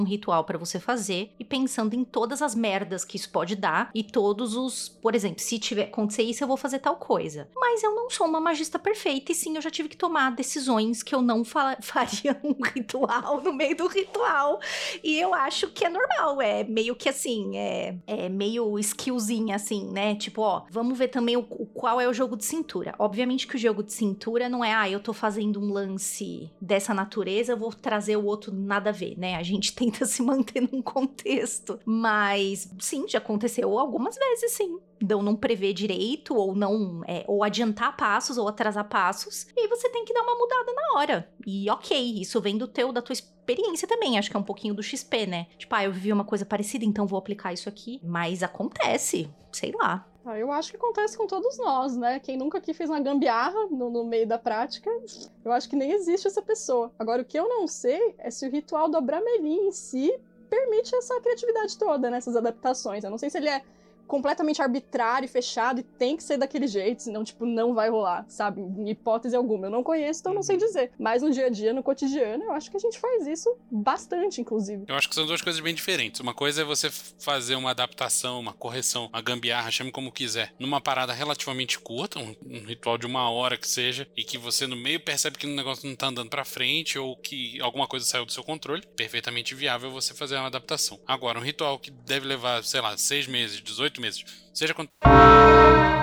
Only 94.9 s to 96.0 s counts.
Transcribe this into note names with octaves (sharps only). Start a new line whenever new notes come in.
B1 C3 G3 C#4 D#4 A4 F5 C#6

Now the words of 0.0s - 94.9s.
ritual para você fazer e pensando em todas as merdas que isso pode dar e todos os, por exemplo, se tiver acontecer isso eu vou fazer tal coisa. Mas eu não sou uma magista perfeita e sim eu já tive que tomar decisões que eu não fa faria um ritual no meio do ritual e eu acho que é normal, é meio que assim, é, é meio skillzinha assim, né? Tipo, ó, vamos ver também o, o qual é o jogo de cintura. Obviamente que o jogo de cintura não é, ah, eu tô fazendo um lance dessa natureza, eu vou trazer o outro nada ver, né? A gente tenta se manter num contexto. Mas, sim, já aconteceu algumas vezes, sim. Então, não prever direito, ou não. É, ou adiantar passos, ou atrasar passos. E você tem que dar uma mudada na hora. E ok, isso vem do teu, da tua experiência também. Acho que é um pouquinho do XP, né? Tipo, ah, eu vivi uma coisa parecida, então vou aplicar isso aqui. Mas acontece, sei lá. Ah, eu acho que acontece com todos nós, né? Quem nunca aqui fez uma gambiarra no, no, meio da prática, eu acho que nem existe essa pessoa. Agora, o que eu não sei é se o ritual do Abramelin em si permite essa criatividade toda nessas adaptações. Eu não sei se ele é completamente arbitrário, fechado e tem que ser daquele jeito, senão, tipo, não vai rolar, sabe? Em hipótese alguma. Eu não conheço, então não sei dizer. Mas no dia a dia, no cotidiano, eu acho que a gente faz isso bastante, inclusive. Eu acho que são duas coisas bem diferentes. Uma coisa é você fazer uma adaptação, uma correção, uma gambiarra, chame como quiser, numa parada relativamente curta, um, um ritual de uma hora que seja, e que você no meio percebe que o negócio não tá andando pra frente ou que alguma coisa saiu do seu controle. Perfeitamente viável você fazer uma adaptação. Agora, um ritual que deve levar, sei lá, seis meses, 18 oito meses, seja quanto